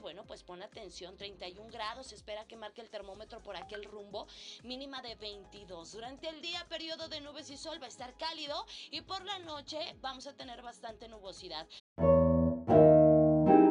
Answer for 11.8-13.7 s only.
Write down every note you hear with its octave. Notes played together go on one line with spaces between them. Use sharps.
E2 C#5
D#2 D#3 F#4 G4 D#5 E5
C4 D#4 E4 G4 G#4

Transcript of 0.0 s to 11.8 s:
Bueno, pues pon atención, 31 grados, espera que marque el termómetro por aquel rumbo, mínima de 22. Durante el día, periodo de nubes y sol va a estar cálido y por la noche vamos a tener bastante nubosidad.